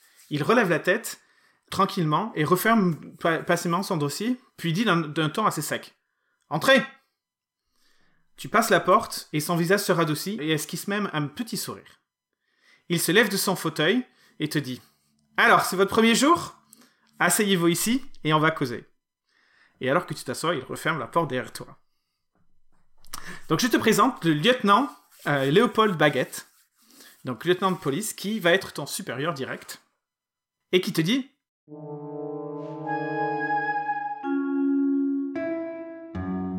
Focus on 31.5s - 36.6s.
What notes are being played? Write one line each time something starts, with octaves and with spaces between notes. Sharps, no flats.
D3 D#3
G#5
C#4 F4
E4
F#2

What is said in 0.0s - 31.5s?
il relève la tête tranquillement et referme passément son dossier, puis dit d'un ton assez sec. Entrez Tu passes la porte et son visage se radoucit et esquisse même un petit sourire. Il se lève de son fauteuil et te dit Alors, c'est votre premier jour? Asseyez-vous ici et on va causer. Et alors que tu t'assois, il referme la porte derrière toi. Donc je te présente le lieutenant euh, Léopold Baguette, donc lieutenant de police, qui va être ton supérieur direct, et qui te dit